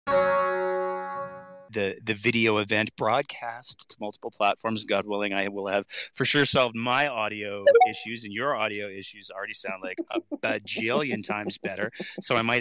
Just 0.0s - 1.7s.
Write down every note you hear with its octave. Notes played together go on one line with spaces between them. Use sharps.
F#3 C#4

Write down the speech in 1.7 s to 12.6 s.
the the video event broadcast to multiple platforms. God willing, I will have for sure solved my audio issues, and your audio issues already sound like a bajillion times better. So I might